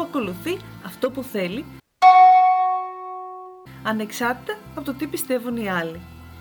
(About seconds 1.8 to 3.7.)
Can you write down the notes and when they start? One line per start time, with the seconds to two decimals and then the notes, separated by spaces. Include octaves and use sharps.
2.02 F#4 C#6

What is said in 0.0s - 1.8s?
ακολουθεί αυτό που θέλει